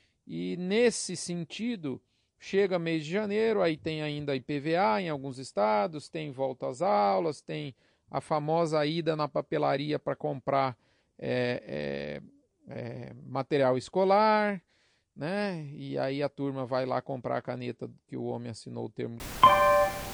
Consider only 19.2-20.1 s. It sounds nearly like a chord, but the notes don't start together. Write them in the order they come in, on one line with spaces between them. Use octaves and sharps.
C6 D5 G5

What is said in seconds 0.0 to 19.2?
E nesse sentido, chega mês de janeiro, aí tem ainda IPVA em alguns estados, tem volta às aulas, tem a famosa ida na papelaria para comprar é, é, é, material escolar, né? E aí a turma vai lá comprar a caneta que o homem assinou o termo